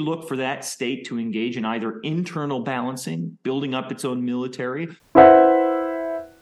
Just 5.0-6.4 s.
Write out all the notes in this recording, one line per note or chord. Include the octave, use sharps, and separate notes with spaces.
E4 B4 C5 E5 F#5